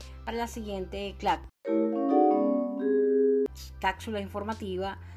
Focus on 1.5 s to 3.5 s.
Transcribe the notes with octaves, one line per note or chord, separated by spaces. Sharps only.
A3 E4 G4 A#4 C#5
C#4 F5
D#4 F#4 G#4 A4 D5 F#5
G#3 B3 C#4 D5
C4 G4 G#4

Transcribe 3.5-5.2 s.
cápsula informativa